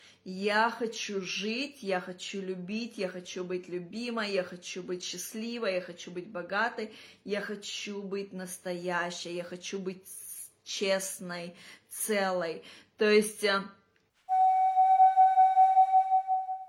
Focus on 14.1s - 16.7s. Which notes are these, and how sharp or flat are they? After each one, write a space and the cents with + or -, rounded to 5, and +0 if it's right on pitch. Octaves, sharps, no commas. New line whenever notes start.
F#5 +35